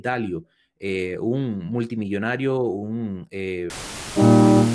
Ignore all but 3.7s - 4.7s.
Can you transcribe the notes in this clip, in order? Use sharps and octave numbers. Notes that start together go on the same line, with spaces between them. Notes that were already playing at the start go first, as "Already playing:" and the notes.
A#2 G3 D#4